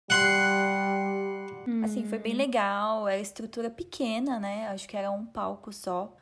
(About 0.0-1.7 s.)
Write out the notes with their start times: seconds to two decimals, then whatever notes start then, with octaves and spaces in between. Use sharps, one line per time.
0.10 G3 F#5 C6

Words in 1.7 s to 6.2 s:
Assim, foi bem legal, era estrutura pequena, né? Acho que era um palco só.